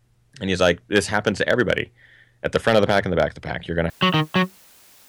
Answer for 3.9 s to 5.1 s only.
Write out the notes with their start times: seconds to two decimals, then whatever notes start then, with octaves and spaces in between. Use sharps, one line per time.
4.02 F#3
4.14 D#3
4.36 F#3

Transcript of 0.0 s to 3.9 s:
And he's like, this happens to everybody. At the front of the pack and the back of the pack, you're going to